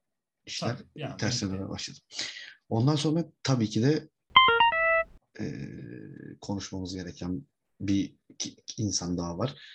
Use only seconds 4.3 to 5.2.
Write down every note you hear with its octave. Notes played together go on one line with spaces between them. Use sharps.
C6
A#4
A#5
E5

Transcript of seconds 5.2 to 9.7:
e, konuşmamız gereken bir insan daha var.